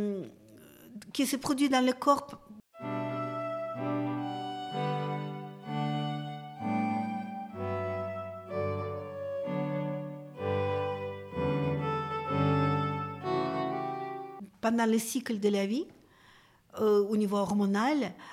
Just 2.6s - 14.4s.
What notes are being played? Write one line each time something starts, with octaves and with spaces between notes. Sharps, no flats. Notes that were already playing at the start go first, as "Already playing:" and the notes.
B2 G3 D4 E5
B2 G3 D4
F#5
D3 G3 B3
D3 A3 D4 F#5
A2 G3 B3 D4 G5
G2 F#3 B3 E5
G2 D3 F#3 D5
C#5
D3 F#3 B3 D4
G2 D3 G3 B4
E2 D3 G3 C#4 B4
A4
G2 D3 G3 C#4 A4
C#3 E3 A3 F#4
G4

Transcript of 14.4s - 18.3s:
pendant le cycle de la vie, au niveau hormonal,